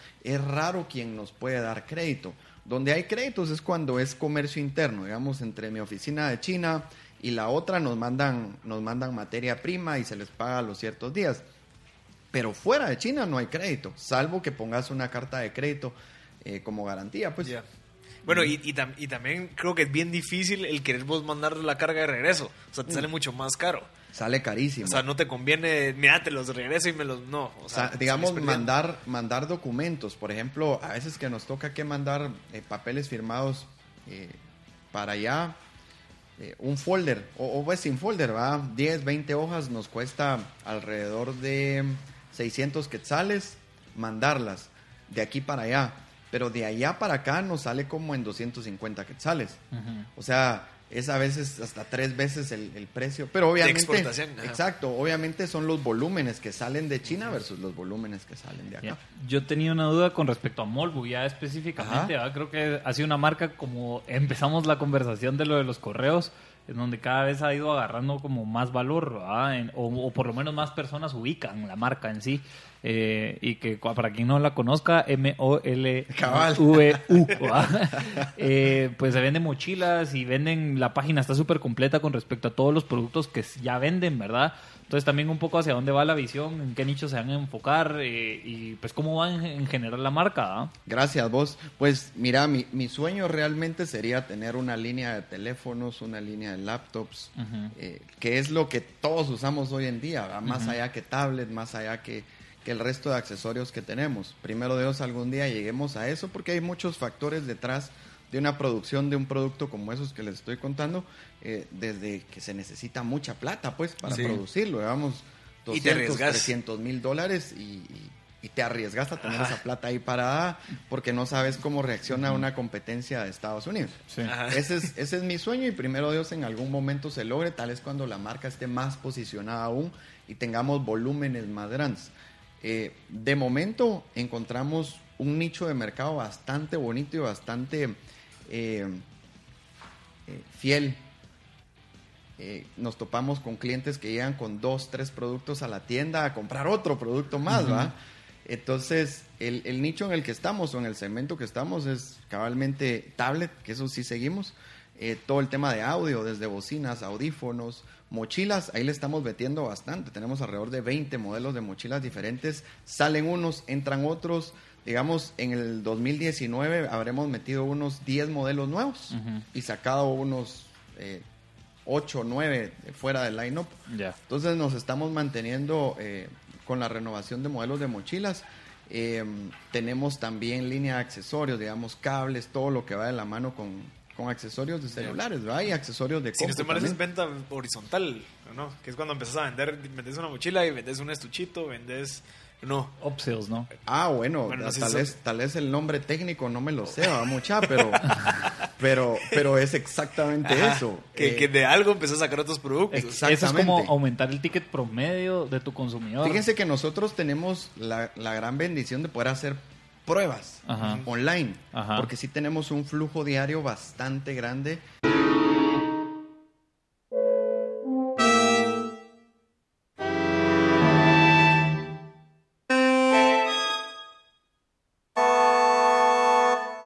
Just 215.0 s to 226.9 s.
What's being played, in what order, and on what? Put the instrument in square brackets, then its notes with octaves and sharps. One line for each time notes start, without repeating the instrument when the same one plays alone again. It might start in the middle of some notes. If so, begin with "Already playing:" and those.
[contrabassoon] D#1 [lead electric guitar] C#3 [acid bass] D#4 [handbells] E4 A4
[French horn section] A3 B4 C#5
C4
[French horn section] A2 A3 A#3 [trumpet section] G4 E5
[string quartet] F#2 C#3 E3 [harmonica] E4 G4
[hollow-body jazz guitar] D#2 [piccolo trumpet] A5
[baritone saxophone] C4
[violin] A4 E5
D#6 G#6
[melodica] A3 B3 A5 C#6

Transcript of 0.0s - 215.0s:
es raro quien nos puede dar crédito. Donde hay créditos es cuando es comercio interno, digamos, entre mi oficina de China y la otra nos mandan, nos mandan materia prima y se les paga a los ciertos días. Pero fuera de China no hay crédito, salvo que pongas una carta de crédito eh, como garantía, pues. Ya. Bueno, y, y, tam- y también creo que es bien difícil el querer vos mandar la carga de regreso. O sea, te Mm. sale mucho más caro. Sale carísimo. O sea, no te conviene, mira, te los regreso y me los... No, o O sea, digamos, mandar, mandar documentos. Por ejemplo, a veces que nos toca que mandar eh, papeles firmados eh, para allá, eh, un folder, o, o pues sin folder, va 10, 20 hojas, nos cuesta alrededor de 600 quetzales mandarlas de aquí para allá. Pero de allá para acá nos sale como en 250 quetzales. O sea, es a veces hasta tres veces el, el precio. Pero obviamente. exportación, ajá. Exacto, obviamente son los volúmenes que salen de China versus los volúmenes que salen de acá. Yo tenía una duda con respecto a Molbu, ya específicamente. Creo que ha sido una marca como empezamos la conversación de lo de los correos, en donde cada vez ha ido agarrando como más valor. En- o, o por lo menos más personas ubican la marca en sí. Eh, y que para quien no la conozca, M-O-L-V-U. Eh, pues se venden mochilas y venden, la página está súper completa con respecto a todos los productos que ya venden, ¿verdad? Entonces también un poco hacia dónde va la visión, en qué nicho se van a enfocar eh, y pues cómo va en, en general la marca. ¿ah? Gracias, vos. Pues mira, mi, mi sueño realmente sería tener una línea de teléfonos, una línea de laptops, eh, que es lo que todos usamos hoy en día, ¿verdad? más allá que tablet, más allá que, que el resto de accesorios que tenemos. Primero Dios, algún día lleguemos a eso porque hay muchos factores detrás de una producción de un producto como esos que les estoy contando, eh, desde que se necesita mucha plata, pues, para Sí. producirlo, digamos, Y te 200, arriesgas. 300 mil dólares y, y- y te arriesgas a tener esa plata ahí parada porque no sabes cómo reacciona una competencia de Estados Unidos. Ese es, ese es mi sueño y primero Dios en algún momento se logre, tal vez cuando la marca esté más posicionada aún y tengamos volúmenes más grandes. Eh, de momento encontramos un nicho de mercado bastante bonito y bastante eh, eh, fiel. Eh, nos topamos con clientes que llegan con dos, tres productos a la tienda a comprar otro producto más, ¿va? Entonces, el, el nicho en el que estamos o en el segmento que estamos es cabalmente tablet, que eso sí seguimos. Eh, todo el tema de audio, desde bocinas, audífonos, mochilas, ahí le estamos metiendo bastante. Tenemos alrededor de 20 modelos de mochilas diferentes. Salen unos, entran otros. Digamos, en el 2019 habremos metido unos 10 modelos nuevos Ujú. y sacado unos eh, 8 o 9 fuera del line-up. Ya. Entonces nos estamos manteniendo eh, con la renovación de modelos de mochilas. Eh, tenemos también línea de accesorios, digamos, cables, todo lo que va de la mano con, con accesorios de celulares, ¿verdad? Y accesorios de Si no estoy mal, es venta horizontal, ¿no? Que es cuando empezás a vender, vendes una mochila y vendes un estuchito, vendes... No. Upsells, ¿no? Ah, bueno, Bueno, no sé tal, si vez, son- tal vez el nombre técnico no me lo sé, va mucha, pero, pero, pero es exactamente Ajá. eso. Que, Eh, que de algo empezás a sacar otros productos. Exacto. Eso es como Exactamente. aumentar el ticket promedio de tu consumidor. Fíjense que nosotros tenemos la, la gran bendición de poder hacer pruebas Ajá. online, Ajá. porque sí tenemos un flujo diario bastante grande